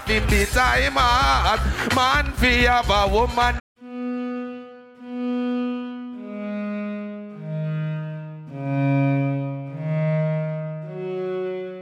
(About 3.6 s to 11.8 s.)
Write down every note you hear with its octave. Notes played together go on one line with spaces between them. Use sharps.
B3
B3
G#3
D#3
C#3
D#3
F#3